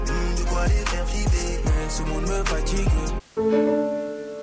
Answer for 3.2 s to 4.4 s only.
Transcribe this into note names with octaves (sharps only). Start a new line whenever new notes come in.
A3
D4
D4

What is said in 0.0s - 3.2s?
De quoi les faire flipper. Mais ce monde me fatigue.